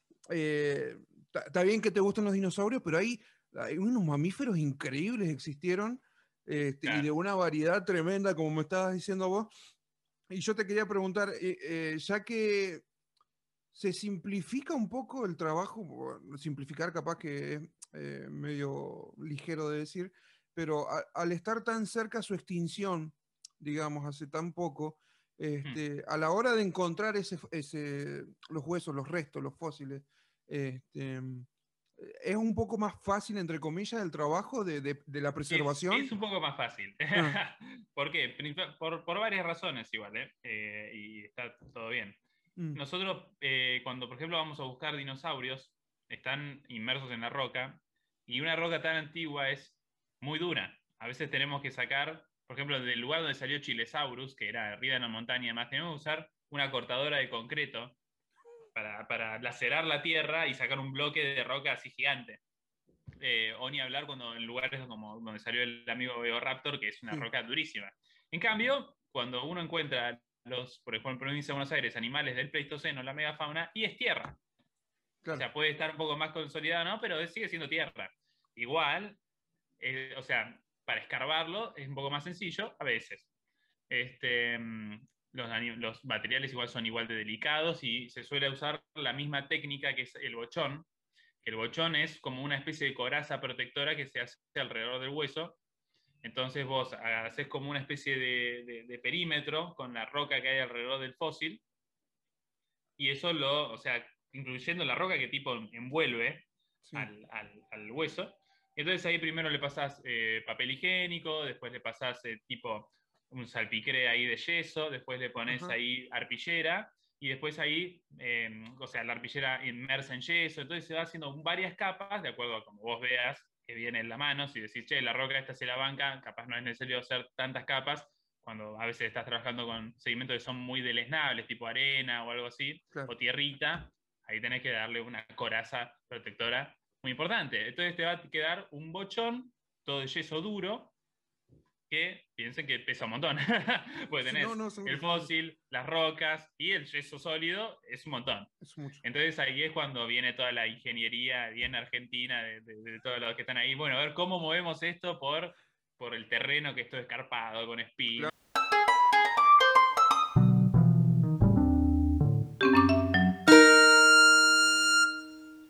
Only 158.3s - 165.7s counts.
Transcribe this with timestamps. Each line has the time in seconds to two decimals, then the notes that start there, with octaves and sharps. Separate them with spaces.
158.56 E6
158.72 G#4
158.88 B5
159.13 G#4
159.25 A#5
159.37 D6
159.60 C5
159.75 C6
159.97 E6
160.11 D#6
160.36 B2 D3 F#3
160.74 B2 E3 F3
161.23 D#3
161.40 F#1 A2 C#3 G3
161.56 D#2 C4 D4
162.20 A2 D3
162.61 C4 C#4 G4
162.73 F#2 C#4 D6
162.89 E5
163.14 F#3
163.48 D#4 A#4 F6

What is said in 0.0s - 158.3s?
está eh, bien que te gusten los dinosaurios, pero hay, hay unos mamíferos increíbles existieron este, y de una variedad tremenda, como me estabas diciendo vos. Y yo te quería preguntar, eh, eh, ya que se simplifica un poco el trabajo, simplificar capaz que es medio ligero de decir, pero al estar tan cerca su extinción, digamos, hace tan poco, este, a la hora de encontrar ese, los huesos, los restos, los fósiles, este, es un poco más fácil, entre comillas, el trabajo de, la preservación. Es, un poco más fácil. Ah. ¿Por qué? Por, varias razones igual, ¿eh? Eh, y está todo bien. Mm. Nosotros, eh, cuando por ejemplo vamos a buscar dinosaurios, están inmersos en la roca, y una roca tan antigua es muy dura. A veces tenemos que sacar por ejemplo, del lugar donde salió Chilesaurus, que era arriba de una montaña, más tenemos que usar una cortadora de concreto para, lacerar la tierra y sacar un bloque de roca así gigante. Eh, o ni hablar cuando en lugares como donde salió el amigo Raptor, que es una roca durísima. En cambio, cuando uno encuentra los, por ejemplo, en provincia de Buenos Aires, animales del Pleistoceno, la megafauna, y es tierra. O sea, puede estar un poco más consolidado, ¿no? Pero sigue siendo tierra. Igual, eh, o sea, para escarbarlo es un poco más sencillo a veces. Este, mm, los, materiales igual son igual de delicados y se suele usar la misma técnica que es el bochón, el bochón es como una especie de coraza protectora que se hace alrededor del hueso. Entonces vos haces como una especie de, perímetro con la roca que hay alrededor del fósil y eso lo, o sea, incluyendo la roca que tipo envuelve al, al, hueso, Entonces ahí primero le pasás eh, papel higiénico, después le pasás eh, tipo un salpicre ahí de yeso, después le pones Ajá. ahí arpillera y después ahí, eh, o sea, la arpillera inmersa en yeso. Entonces se va haciendo varias capas, de acuerdo a como vos veas que viene en la mano. Si decís, che, la roca esta se la banca, capaz no es necesario hacer tantas capas cuando a veces estás trabajando con sedimentos que son muy deleznables, tipo arena o algo así, Claro. o tierrita, ahí tenés que darle una coraza protectora muy importante. Entonces te va a quedar un bochón, todo de yeso duro, que piensen que pesa un montón. Porque tenés no, el fósil, las rocas y el yeso sólido, es un montón. Es mucho. Entonces ahí es cuando viene toda la ingeniería bien argentina de, de- de todos los que están ahí. Bueno, a ver cómo movemos esto por, por el terreno que esto es escarpado, con espinas.